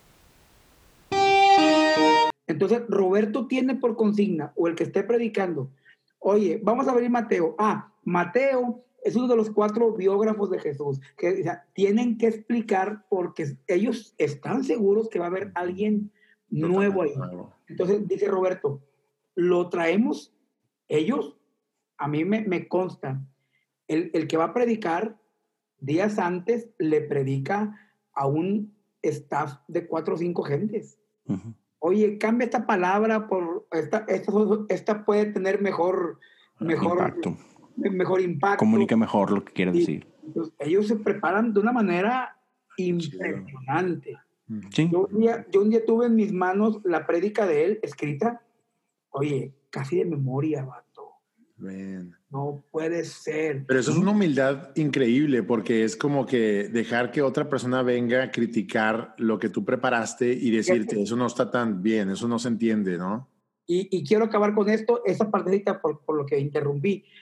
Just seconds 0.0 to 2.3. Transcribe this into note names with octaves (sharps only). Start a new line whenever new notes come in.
G4
D#4
A#4